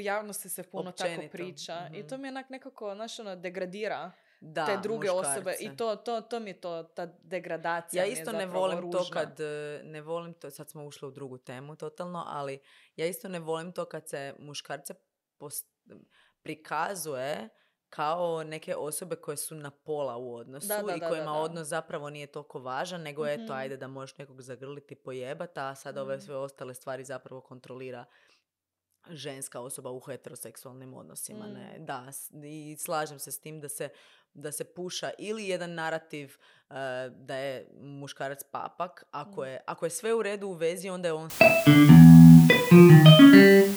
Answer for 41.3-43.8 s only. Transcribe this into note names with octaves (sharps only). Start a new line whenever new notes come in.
E5
D3
E2
B4
F3
D#3
D#5
C#4
G3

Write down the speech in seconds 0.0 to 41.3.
javnosti se puno tako Općenito, priča i mhm. to mi onak nekako, znaš, ono, degradira Da, te druge osobe muškarce. i to, to, to mi je to, ta degradacija Ja isto ne volim to ružna. kad, e, ne volim to, sad smo ušli u drugu temu totalno, ali ja isto ne volim to kad se muškarce pos- prikazuje kao neke osobe koje su na pola u odnosu Da, da, i kojima da, da. odnos zapravo nije toliko važan, nego eto, Mhm. ajde da možeš nekog zagrliti pojebat, a sad ove Mhm. sve ostale stvari zapravo kontrolira ženska osoba u heteroseksualnim odnosima. Mm. Ne? Da, i slažem se s tim da se, da se puša ili jedan narativ e, da je muškarac papak. Ako, Mm. je, ako je sve u redu u vezi, onda je on